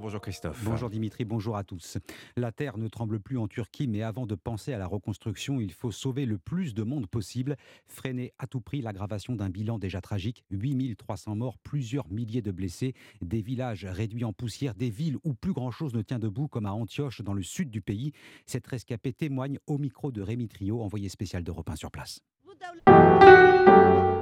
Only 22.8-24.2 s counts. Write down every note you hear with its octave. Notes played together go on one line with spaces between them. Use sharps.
E2 B2 F#3 A3 G4
G4
F#4
F#2 F#3 A3 G4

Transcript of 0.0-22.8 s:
Bonjour Christophe. Bonjour Dimitri, bonjour à tous. La terre ne tremble plus en Turquie, mais avant de penser à la reconstruction, il faut sauver le plus de monde possible, freiner à tout prix l'aggravation d'un bilan déjà tragique, 8300 morts, plusieurs milliers de blessés, des villages réduits en poussière, des villes où plus grand-chose ne tient debout, comme à Antioche dans le sud du pays. Cette rescapée témoigne au micro de Rémi Trio, envoyé spécial d'Europe 1 sur place.